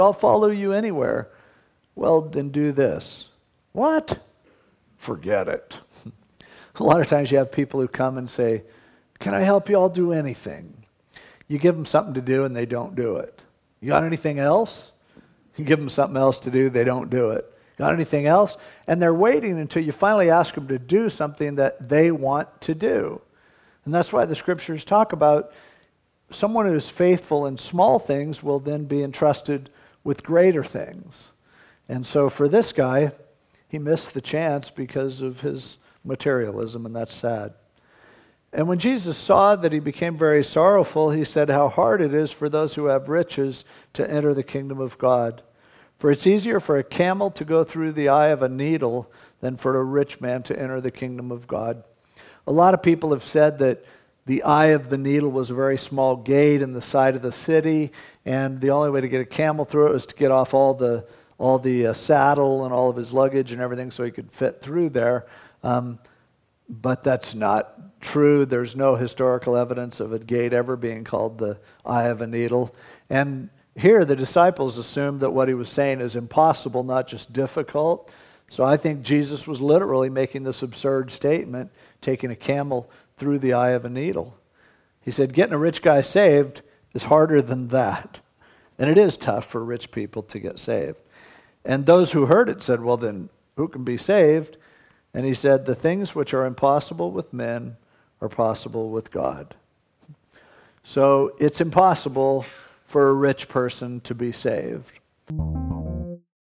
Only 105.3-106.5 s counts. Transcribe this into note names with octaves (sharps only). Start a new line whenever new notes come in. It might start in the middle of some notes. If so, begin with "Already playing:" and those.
Already playing: D#3
D#2
C4
D#2
F3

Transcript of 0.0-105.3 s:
I'll follow you anywhere. Well, then do this. What? Forget it. A lot of times you have people who come and say, Can I help you? I'll do anything. You give them something to do and they don't do it. You got anything else? You give them something else to do, they don't do it. Got anything else? And they're waiting until you finally ask them to do something that they want to do. And that's why the scriptures talk about someone who is faithful in small things will then be entrusted with greater things. And so for this guy, he missed the chance because of his materialism, and that's sad. And when Jesus saw that he became very sorrowful, he said, How hard it is for those who have riches to enter the kingdom of God. For it's easier for a camel to go through the eye of a needle than for a rich man to enter the kingdom of God. A lot of people have said that the eye of the needle was a very small gate in the side of the city, and the only way to get a camel through it was to get off all the, all the uh, saddle and all of his luggage and everything so he could fit through there. Um, but that's not true. There's no historical evidence of a gate ever being called the eye of a needle. And here, the disciples assumed that what he was saying is impossible, not just difficult. So I think Jesus was literally making this absurd statement, taking a camel through the eye of a needle. He said, Getting a rich guy saved is harder than that. And it is tough for rich people to get saved. And those who heard it said, Well, then who can be saved? And he said, The things which are impossible with men are possible with God. So it's impossible for a rich person to be saved.